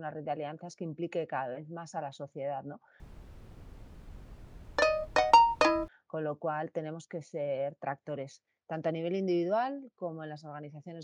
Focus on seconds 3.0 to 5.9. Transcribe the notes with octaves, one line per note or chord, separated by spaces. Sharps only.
D5 D#5
D#5 F#5
A#5
E4 D#5